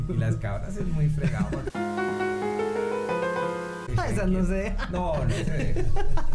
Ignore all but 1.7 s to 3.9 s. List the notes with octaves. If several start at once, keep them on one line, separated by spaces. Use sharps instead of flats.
G#2 F4
F#4
G#2
F#4
G#2 G#4
A4
G#3 A#4
B4
F3 B4
C5
B4
F3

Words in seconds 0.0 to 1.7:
Y las cabras es muy fregado.